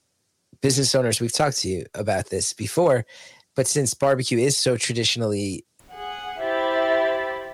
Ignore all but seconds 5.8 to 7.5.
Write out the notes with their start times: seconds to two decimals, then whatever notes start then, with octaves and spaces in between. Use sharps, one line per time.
5.92 G#4 F#5
6.42 E4 G4 C5 E5 B5 A6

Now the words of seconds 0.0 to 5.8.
business owners we've talked to you about this before, but since barbecue is so traditionally